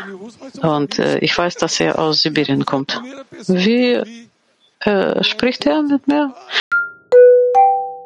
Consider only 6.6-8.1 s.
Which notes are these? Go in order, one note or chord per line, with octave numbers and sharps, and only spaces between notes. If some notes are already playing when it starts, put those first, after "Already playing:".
F6
B4
G5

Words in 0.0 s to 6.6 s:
Und äh, ich weiß, dass er aus Sibirien kommt. Wie äh, spricht er mit mir?